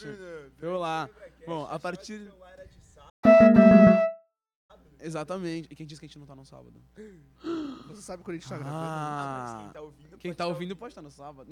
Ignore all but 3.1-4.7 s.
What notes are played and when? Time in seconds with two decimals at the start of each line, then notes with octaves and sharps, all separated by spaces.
3.25 A3 B3 E5
3.40 G#3 A#3
3.56 G3 A3 E5
3.71 F#3 G#3
3.87 F#3 G#3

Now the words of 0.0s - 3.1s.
Peolá. Hebracast, Bom, a partir- Peolá era de.